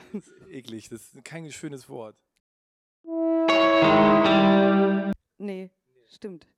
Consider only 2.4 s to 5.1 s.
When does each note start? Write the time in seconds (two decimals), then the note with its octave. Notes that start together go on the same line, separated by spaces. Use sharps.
3.07 E4
3.50 C#5
3.82 D#3 G#3
4.25 G3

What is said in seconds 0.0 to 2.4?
Das ist eklig, das ist kein schönes Wort.